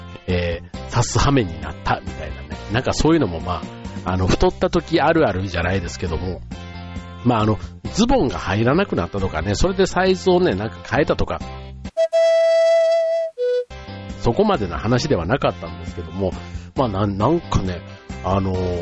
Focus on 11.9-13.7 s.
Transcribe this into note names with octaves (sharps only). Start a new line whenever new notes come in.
E5
E5
B4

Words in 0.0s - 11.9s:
えー、刺す羽目になったみたいなね。なんかそういうのもまあ、あの、太った時あるあるじゃないですけども、まああの、ズボンが入らなくなったとかね、それでサイズをね、なんか変えたとか、